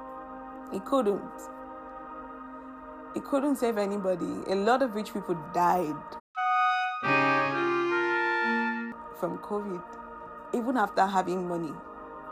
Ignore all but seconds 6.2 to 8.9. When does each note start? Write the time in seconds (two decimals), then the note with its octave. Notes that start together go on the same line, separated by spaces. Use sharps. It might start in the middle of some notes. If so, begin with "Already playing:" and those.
6.37 F#5 D#6
7.03 C#3 D#4 G4 G#4 C#5
7.53 F4 G4
7.92 A#4 A5
8.42 A#3